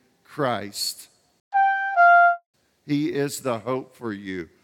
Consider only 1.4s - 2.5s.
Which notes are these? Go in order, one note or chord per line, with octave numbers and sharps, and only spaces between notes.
G5
F5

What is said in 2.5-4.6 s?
He is the hope for you.